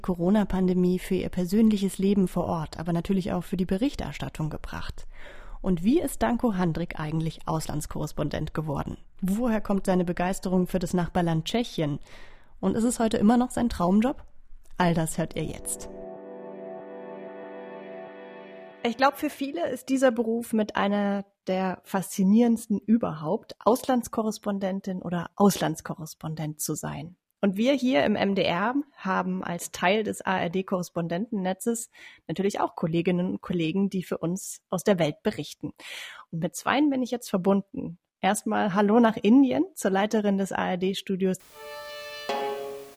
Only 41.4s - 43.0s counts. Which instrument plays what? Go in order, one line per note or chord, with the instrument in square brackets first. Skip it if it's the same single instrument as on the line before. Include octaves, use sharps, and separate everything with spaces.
[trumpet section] A4 D5
[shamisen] C#3 C#5 G#5